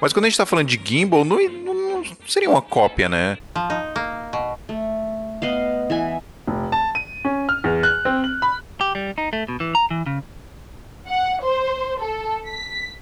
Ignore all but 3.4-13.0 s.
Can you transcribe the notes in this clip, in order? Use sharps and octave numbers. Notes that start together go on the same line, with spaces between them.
F3
D#4
A#3
B2
A3
B3 D#5 F5
E3 E5 G#5
F1
A5
D#7
C#4
F6
E2
F#6
C4
F#7
B5
G4
G3
D#4
A3
B2
E3
A#5
E3
C#3
F#5
C5
A4
B6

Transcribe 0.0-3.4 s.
Mas quando a gente tá falando de gimbal, não, não- não seria uma cópia, né?